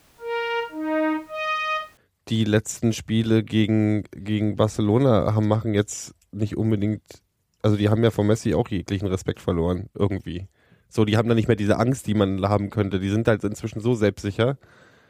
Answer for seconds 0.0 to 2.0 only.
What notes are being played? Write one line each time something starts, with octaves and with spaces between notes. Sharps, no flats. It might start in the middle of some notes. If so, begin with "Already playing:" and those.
A#4
D#4
D#5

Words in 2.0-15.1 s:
die letzten Spiele gegen, gegen Barcelona haben, machen jetzt nicht unbedingt, also die haben ja von Messi auch jeglichen Respekt verloren, irgendwie. So, die haben dann nicht mehr diese Angst, die man haben könnte. Die sind halt inzwischen so selbstsicher,